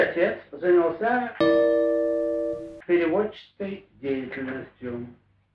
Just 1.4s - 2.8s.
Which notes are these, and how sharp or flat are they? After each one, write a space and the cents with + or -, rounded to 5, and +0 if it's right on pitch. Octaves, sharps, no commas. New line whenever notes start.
E4 +0 A#4 +10 D5 +0